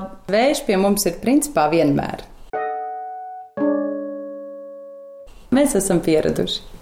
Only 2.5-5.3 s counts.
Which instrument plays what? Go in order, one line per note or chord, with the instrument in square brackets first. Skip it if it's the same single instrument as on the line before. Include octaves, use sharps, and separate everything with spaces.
[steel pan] A4 D#5 [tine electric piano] F#5
[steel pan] G#3 D4 [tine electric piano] C#5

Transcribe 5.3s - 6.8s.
Mēs esam pieraduši.